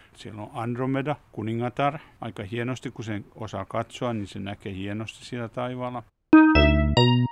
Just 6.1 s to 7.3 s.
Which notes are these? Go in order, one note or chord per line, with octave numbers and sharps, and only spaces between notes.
D#4
D2 E5
B2 A#5